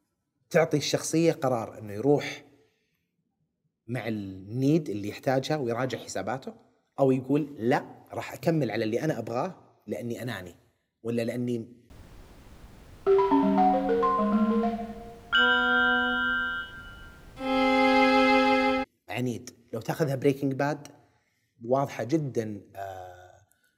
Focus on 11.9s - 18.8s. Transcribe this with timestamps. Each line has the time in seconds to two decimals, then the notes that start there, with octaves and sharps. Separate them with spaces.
13.07 G4
13.18 B5
13.31 C#4
13.43 G3
13.58 F#5
13.74 C5
13.89 A#4
14.03 C6
14.19 G#3
14.32 A3
14.51 A#4
14.63 F5
15.33 B3 F6 G6 F#7
17.41 C4 G#4